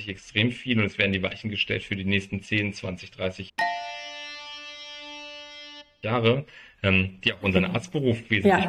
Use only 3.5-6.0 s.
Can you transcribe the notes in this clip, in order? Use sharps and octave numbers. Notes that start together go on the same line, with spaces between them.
D4 F5 A5 A#6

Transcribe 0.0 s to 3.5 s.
sich extrem viel und es werden die Weichen gestellt für die nächsten 10, 20, 30